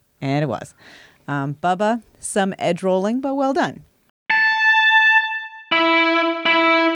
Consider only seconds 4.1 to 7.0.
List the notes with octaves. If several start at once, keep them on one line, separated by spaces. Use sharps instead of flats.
A5
E4
E4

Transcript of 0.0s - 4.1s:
And it was. Um, Bubba, some edge rolling, but well done.